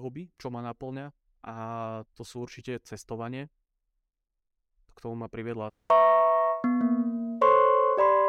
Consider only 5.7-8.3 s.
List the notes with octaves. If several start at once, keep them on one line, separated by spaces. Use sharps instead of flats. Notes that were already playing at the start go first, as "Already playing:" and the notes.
B4 E5 A#5 C#6
B3
A#3
A4 C5 C#5 C6 C#6
G4 D5 B5 C6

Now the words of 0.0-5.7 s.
hobby, čo ma naplňa a to sú určite cestovanie. K tomu ma priviedla